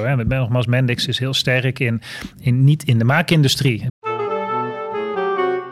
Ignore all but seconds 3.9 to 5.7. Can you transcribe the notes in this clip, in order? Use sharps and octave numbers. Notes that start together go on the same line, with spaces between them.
A#2 A4
G#4
G3 A4
B2
G3
A2 G#4
F#3 G4
C3 F#4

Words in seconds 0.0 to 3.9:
Hè? Nogmaals, Mendix is heel sterk in, in niet in de maakindustrie.